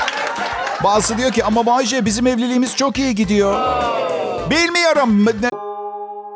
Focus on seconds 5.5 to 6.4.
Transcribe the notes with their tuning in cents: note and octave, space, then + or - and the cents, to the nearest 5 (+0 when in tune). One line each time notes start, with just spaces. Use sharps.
G#3 +0 G#4 -25 D6 +25